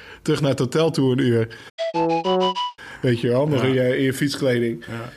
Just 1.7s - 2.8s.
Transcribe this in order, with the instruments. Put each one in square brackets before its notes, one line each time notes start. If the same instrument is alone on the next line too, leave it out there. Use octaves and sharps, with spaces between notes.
[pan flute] E5
[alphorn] E3 [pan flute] A5
[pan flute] G#5
[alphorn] F#3 [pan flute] B5
[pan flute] B5
B5